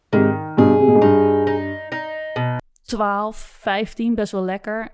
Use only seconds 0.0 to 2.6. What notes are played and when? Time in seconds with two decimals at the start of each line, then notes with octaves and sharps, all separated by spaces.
0.13 G#2 C3 D#3
0.57 G2 B2 G#4
0.80 C3
0.88 B2
0.95 G#2
1.02 G2 D#4
1.47 D#4
1.92 D#4
2.36 B2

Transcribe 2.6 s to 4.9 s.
12, 15. Best wel lekker.